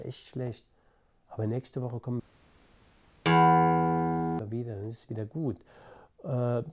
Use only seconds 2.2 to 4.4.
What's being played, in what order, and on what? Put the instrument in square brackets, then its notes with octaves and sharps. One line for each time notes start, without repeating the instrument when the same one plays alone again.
[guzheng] E2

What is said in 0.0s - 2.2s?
echt schlecht, aber nächste Woche kommen